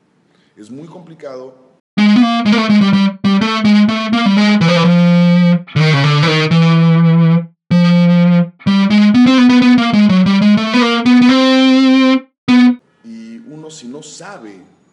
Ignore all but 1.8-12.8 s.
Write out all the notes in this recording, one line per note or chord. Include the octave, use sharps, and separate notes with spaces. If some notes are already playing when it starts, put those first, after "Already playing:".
G#3
B3
A#3
G#3
A#3
A3
G#3
G3
G3
G3
A3
G#3
A3
A#3
G3
G#3
E3
F3
E3
F3
D3
D#3
C#3
D3
E3
D#3
E3
F3
G3
G#3
B3
C4
B3
B3
B3
A#3
G#3
F#3
G3
G#3
A3
B3
A#3
B3
B3
C4
B3